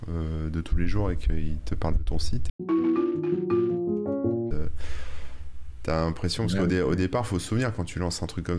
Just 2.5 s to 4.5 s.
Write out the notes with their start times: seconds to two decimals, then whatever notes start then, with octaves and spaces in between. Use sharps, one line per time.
2.59 F#3
2.69 E4
2.78 B3
2.84 E4
2.96 D4 F4
3.14 D#3
3.24 F4
3.32 F#3
3.50 A#2 F4
3.69 F3
3.87 G#3
4.06 C#4
4.24 A#2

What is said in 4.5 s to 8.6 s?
Euh, T'as l'impression, parce qu'au au départ, faut se souvenir, quand tu lances un truc comme